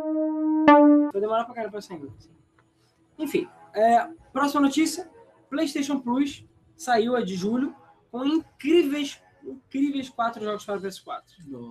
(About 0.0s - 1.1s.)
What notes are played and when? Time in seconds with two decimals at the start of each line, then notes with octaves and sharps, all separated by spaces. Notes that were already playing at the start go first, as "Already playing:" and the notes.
Already playing: D#4
0.68 D4